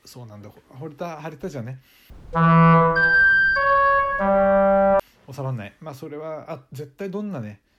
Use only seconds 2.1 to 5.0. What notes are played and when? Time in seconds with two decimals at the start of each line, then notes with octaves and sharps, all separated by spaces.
2.34 E3
2.96 G6
3.56 C#5
4.19 G3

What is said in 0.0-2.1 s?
そうなんだ。惚れた晴れたじゃね。